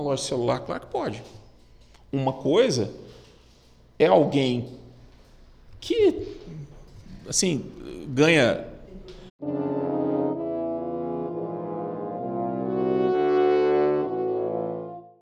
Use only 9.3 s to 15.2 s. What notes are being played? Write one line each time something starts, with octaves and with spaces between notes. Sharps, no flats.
F#1 F2 C#3 D4
D#4
E2 C#3 E3 E4
F4
A#1 G#2 E3
F4
C2 A#2
F#4
D2 D3
A1 A2 E3 F#4
F4